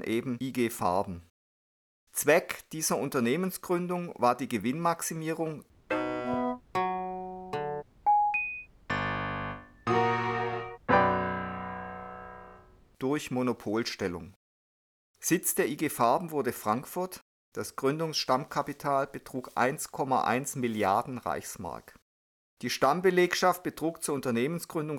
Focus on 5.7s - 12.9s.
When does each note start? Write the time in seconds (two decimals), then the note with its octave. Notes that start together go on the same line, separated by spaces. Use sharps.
5.90 B2 D#4 B4 C5 A5
6.25 B3 E5
6.75 F#3
7.53 D3
8.06 G#5
8.34 D#7
8.90 G1 A6
9.87 A#2 F#4 A#4 D#6
10.89 B1 F#2 B4 D5 G5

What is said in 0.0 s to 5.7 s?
eben IG Farben. Zweck dieser Unternehmensgründung war die Gewinnmaximierung